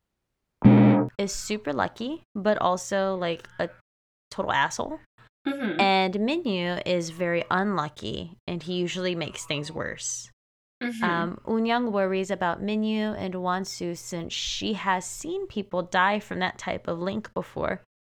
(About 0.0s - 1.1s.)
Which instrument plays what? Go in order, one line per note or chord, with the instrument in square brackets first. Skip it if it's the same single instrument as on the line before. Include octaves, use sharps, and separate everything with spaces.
[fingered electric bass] B2 G#3 C#4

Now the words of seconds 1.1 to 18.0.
is super lucky, but also like a total asshole. hmm And Minyu is very unlucky, and he usually makes things worse. hmm Um, Unyang worries about Minyu and Wansu since she has seen people die from that type of link before.